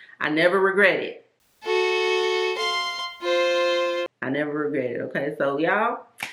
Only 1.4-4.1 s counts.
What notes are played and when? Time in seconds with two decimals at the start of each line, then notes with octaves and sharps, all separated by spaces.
1.64 F#4 A4
2.58 F5 C6
3.21 F4 C5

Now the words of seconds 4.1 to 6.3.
I never regret it. Okay, so y'all,